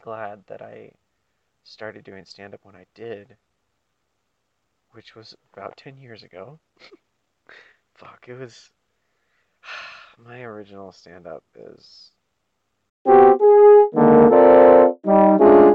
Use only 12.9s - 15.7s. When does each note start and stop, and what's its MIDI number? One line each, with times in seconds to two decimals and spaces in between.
13.07 13.32 59
13.07 13.32 60
13.07 13.32 66
13.07 13.32 67
13.41 13.82 68
13.95 14.25 50
13.95 14.25 51
13.95 14.25 56
13.95 14.25 58
14.30 14.87 60
14.30 14.87 65
14.30 14.87 69
14.30 14.87 70
14.30 14.87 72
14.30 14.87 74
15.06 15.35 55
15.06 15.35 63
15.39 15.70 56
15.39 15.70 57
15.39 15.70 61
15.39 15.70 62
15.39 15.70 65
15.39 15.70 68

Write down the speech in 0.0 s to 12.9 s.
glad that I started doing stand up when I did, which was about 10 years ago. Fuck, it was my original stand up is